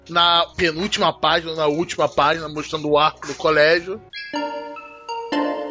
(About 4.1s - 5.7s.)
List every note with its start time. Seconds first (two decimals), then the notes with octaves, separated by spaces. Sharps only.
4.13 G#6 C7 D7 E7
4.33 D4 A#4
4.76 E6
5.09 A#4
5.32 D4 D#4 F4 A4 A#4 C5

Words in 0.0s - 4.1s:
Na penúltima página, na última página, mostrando o arco do colégio.